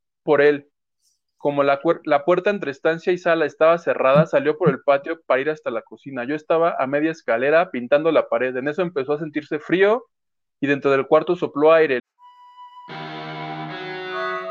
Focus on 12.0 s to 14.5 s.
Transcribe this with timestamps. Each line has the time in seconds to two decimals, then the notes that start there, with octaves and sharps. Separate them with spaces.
12.20 B5
12.89 D#3 G4 F5
13.70 F#3
14.12 E5 C#6 D#6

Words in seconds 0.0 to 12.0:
por él. Como la, la, puerta entre estancia y sala estaba cerrada, salió por el patio para ir hasta la cocina. Yo estaba a media escalera pintando la pared. En eso empezó a sentirse frío y dentro del cuarto sopló aire.